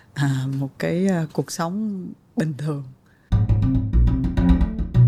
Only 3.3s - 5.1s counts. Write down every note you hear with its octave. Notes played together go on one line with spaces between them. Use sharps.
G#2
G#2
C3
G#2
A#1
C3
D#2
F2
D2
A3
D2
B2